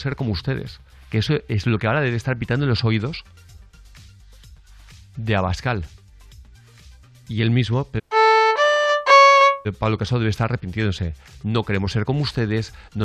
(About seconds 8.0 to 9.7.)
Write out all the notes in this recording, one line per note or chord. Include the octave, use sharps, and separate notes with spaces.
A4
D5
C#5